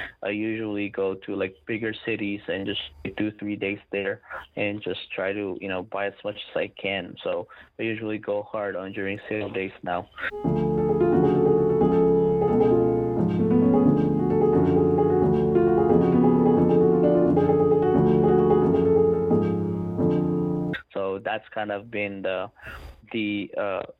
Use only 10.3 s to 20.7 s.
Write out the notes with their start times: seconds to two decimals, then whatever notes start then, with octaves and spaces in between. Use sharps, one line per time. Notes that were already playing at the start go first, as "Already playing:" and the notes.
Already playing: G#4
10.44 D2 D3 F3
10.78 A4
10.89 G#4
11.00 F4
11.12 D2 C#3 F3 F#4
11.23 G#4
11.34 A4
11.46 G#4
11.58 A4
11.70 A4
11.80 C#2 C#3 F3 G#4
11.92 A4
12.41 G#4
12.48 C#2 B2 A4
12.60 G#4
12.71 F4
13.16 G#2 F3
13.39 A3
13.51 B3
13.62 C#4
13.73 G#4
13.85 D2 D3 F3
14.19 F#4
14.30 A4
14.41 G#4
14.53 F#2 D3 F3 F#4
14.64 A4
14.76 G#4
14.98 G#4
15.10 F#4
15.21 D2 D3 F3
15.55 F4
15.66 F#4
15.77 G#4
15.89 F2 C#3 F3 G#4
16.01 F#4
16.12 B3
16.24 G#4
16.35 A4
16.46 G#4
16.57 F2 D3 F3 A4
16.69 G#4
16.81 F#4
16.92 F4
17.03 D4
17.15 F4
17.25 F#2 D3 F3
17.36 G#4
17.44 A4
17.49 G#4
17.60 G#4
17.71 G#4
17.82 F#4
17.94 D2 D3 F3
18.23 G#4
18.28 F#4
18.39 F#4
18.50 G#4
18.62 F#2 F3 A4
18.74 G#4
18.85 A4
18.96 G#4
19.13 A4
19.30 G#2 F3 G#4
19.98 F2 D3 F3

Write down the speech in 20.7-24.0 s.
So that's kind of been the the uh,